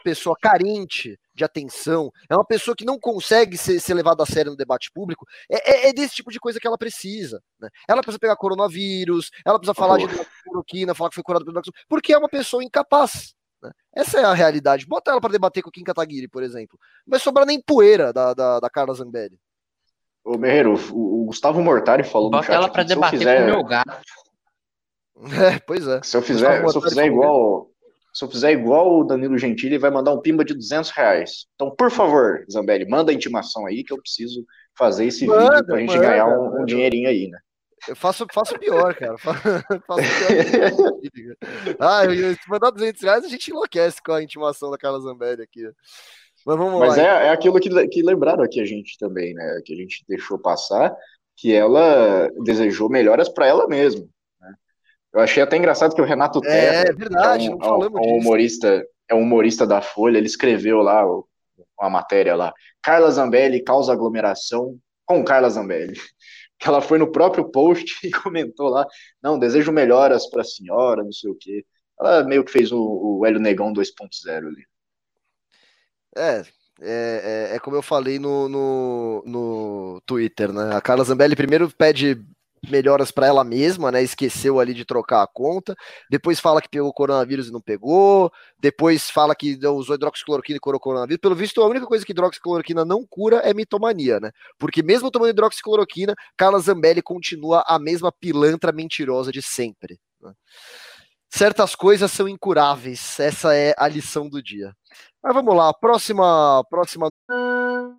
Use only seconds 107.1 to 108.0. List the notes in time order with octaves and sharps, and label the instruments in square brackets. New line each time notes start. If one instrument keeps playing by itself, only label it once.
[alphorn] B3 [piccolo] F#6